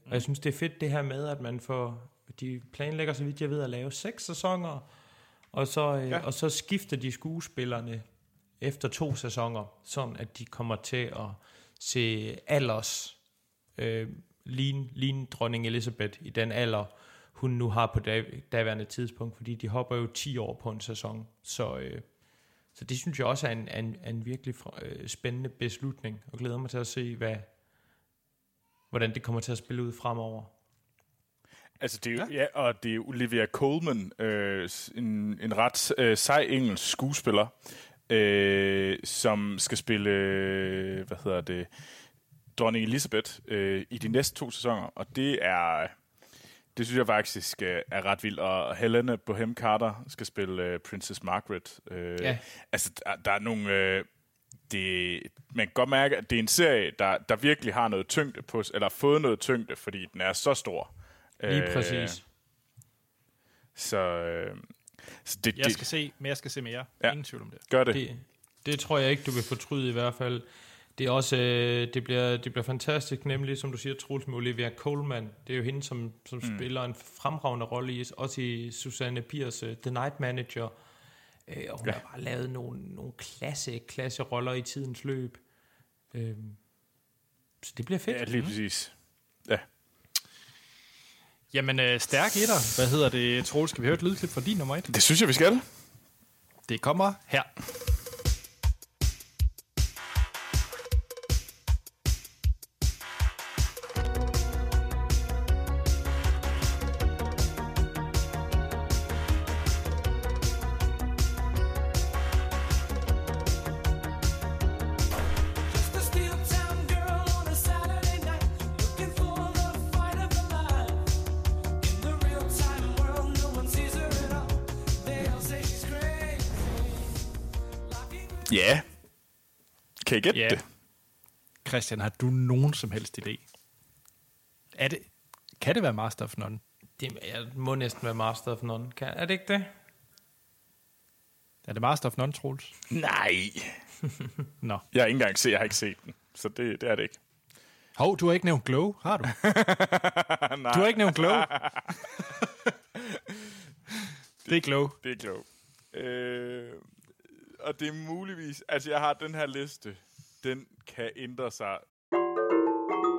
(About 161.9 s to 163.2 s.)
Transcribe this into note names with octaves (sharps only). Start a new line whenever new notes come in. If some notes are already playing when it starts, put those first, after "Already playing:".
F4 G4 D5 F#5 B5 C6
A4 C#5
E4 F#4 G4 A#4 C5 B5
A5
G4 G#4 F#5 A#5 C#6
F4 D#6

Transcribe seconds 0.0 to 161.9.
Og jeg synes, det er fedt det her med, at man får, de planlægger, så vidt jeg ved, at lave seks sæsoner, og så, øh, ja. og så skifter de skuespillerne efter to sæsoner, sådan at de kommer til at se alders øh, ligne, ligne dronning Elizabeth i den alder, hun nu har på dag, daværende tidspunkt, fordi de hopper jo 10 år på en sæson. Så, øh, så det synes jeg også er en, en, en virkelig øh, spændende beslutning, og glæder mig til at se, hvad, hvordan det kommer til at spille ud fremover. Altså, det er jo, ja. ja, og det er Olivia Colman, øh, en, en ret øh, sej engelsk skuespiller, øh, som skal spille, øh, hvad hedder det, dronning Elizabeth øh, i de næste to sæsoner, og det er, det synes jeg faktisk øh, er ret vildt, og Helena Bohem Carter skal spille øh, Princess Margaret. Øh, ja. Altså, der, der er nogle... Øh, det, man kan godt mærke, at det er en serie, der, der virkelig har noget tyngde på, eller har fået noget tyngde, fordi den er så stor. Lige øh, præcis. Så, øh, så det, jeg det, skal se, men jeg skal se mere. Ja, Ingen tvivl om det. Gør det. det. Det tror jeg ikke, du vil fortryde i hvert fald. Det er også, øh, det bliver, det bliver fantastisk, nemlig som du siger, Troels med Olivia Colman. Det er jo hende, som, som mm. spiller en fremragende rolle i, også i Susanne Piers uh, The Night Manager. Uh, og hun ja. har bare lavet nogle, nogle klasse, klasse roller i tidens løb. Uh, så det bliver fedt. Ja, lige præcis. Ja. Jamen, øh, stærk etter. Hvad hedder det, Troels? Skal vi høre et lydklip fra din nummer et? Det synes jeg, vi skal. Det kommer her. Kan I gætte ja. det? Christian, har du nogen som helst idé? Er det, kan det være Master of None? Det må næsten være Master of None. Kan, er det ikke det? Er det Master of None, Troels? Nej. Nå. Jeg har ikke engang set, jeg har ikke set den, så det, det er det ikke. Hov, du har ikke nævnt Glow, har du? du har ikke nævnt Glow. det er Glow. Det er Glow. Øh, og det er muligvis... Altså, jeg har den her liste. Den kan ændre sig.